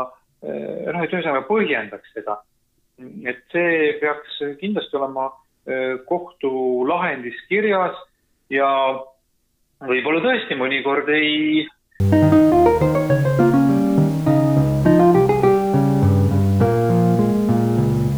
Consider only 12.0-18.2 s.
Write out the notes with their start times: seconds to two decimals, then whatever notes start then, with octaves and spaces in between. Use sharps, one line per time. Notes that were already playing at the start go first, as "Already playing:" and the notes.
Already playing: G2
12.12 D#4
12.22 D#3
12.32 D#4
12.51 D#2 F4
12.66 A#4
12.81 D#3 C5
12.95 C#5
13.10 C#3 C#5
13.25 C5
13.39 A#3 F4
13.54 C#4
13.69 G3
13.98 D#3
14.26 C#3 D#4
14.57 C#2
14.85 F3 D#4
14.99 F4
15.15 C2 G4
15.29 G#4
15.43 G3 G4
15.74 C#3
16.02 G2
16.31 G2
16.60 A#2 A#3
16.90 F3
17.19 G#3
17.49 A#2
17.77 C#2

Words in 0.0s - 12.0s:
äh, noh, et ühesõnaga põhjendaks seda. et see peaks kindlasti olema kohtulahendis kirjas ja võib-olla tõesti mõnikord ei,